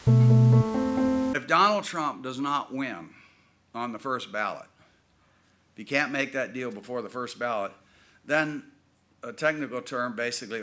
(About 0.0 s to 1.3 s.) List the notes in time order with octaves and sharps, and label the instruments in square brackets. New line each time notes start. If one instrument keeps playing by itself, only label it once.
[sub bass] B2 [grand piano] A3
[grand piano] A3
A3
C4
C4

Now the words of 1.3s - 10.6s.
if Donald Trump does not win on the first ballot, if he can't make that deal before the first ballot, then a technical term, basically